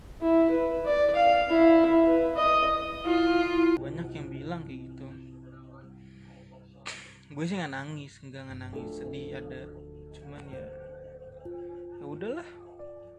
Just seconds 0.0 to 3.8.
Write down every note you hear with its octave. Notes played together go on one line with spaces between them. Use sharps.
E4
B4
D5
F5
E4
B4
D#5
E4 F4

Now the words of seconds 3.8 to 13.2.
Banyak yang bilang kayak gitu. Gue sih nggak nangis nggak nggak nangis. Sedih ada cuman ya ya udahlah.